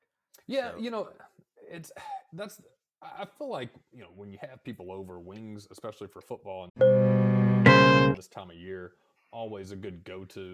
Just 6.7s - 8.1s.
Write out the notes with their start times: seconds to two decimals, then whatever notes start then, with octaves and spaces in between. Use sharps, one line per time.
6.81 B2 G3 C5
7.66 C#2 C#3 A#3 C5 B6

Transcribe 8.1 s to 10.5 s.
this time of year, always a good go-to.